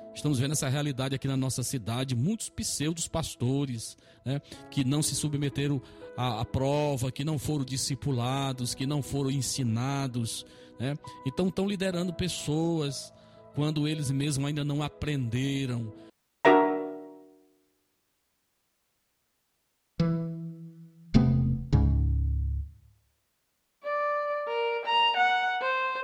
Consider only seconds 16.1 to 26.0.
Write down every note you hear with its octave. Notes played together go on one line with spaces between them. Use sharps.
D4 F#4 A#4 E5 A#5
E3
E1 C3 A3 B3
C#2 G#2 C#3
D5
A#4
A#5
F#5
C5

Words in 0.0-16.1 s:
Estamos vendo essa realidade aqui na nossa cidade, muitos pseudos pastores, né, que não se submeteram à, à, prova, que não foram discipulados, que não foram ensinados, né, então estão liderando pessoas quando eles mesmos ainda não aprenderam